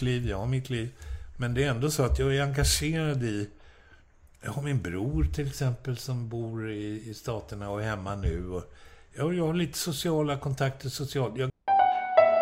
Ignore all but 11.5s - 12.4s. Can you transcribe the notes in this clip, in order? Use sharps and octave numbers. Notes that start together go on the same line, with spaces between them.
G5
F#5
E5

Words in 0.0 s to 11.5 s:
liv, jag har mitt liv. Men det är ändå så att jag är engagerad i... Jag har min bror till exempel som bor i, i Staterna och är hemma nu. Och jag, jag har lite sociala kontakter, social, jag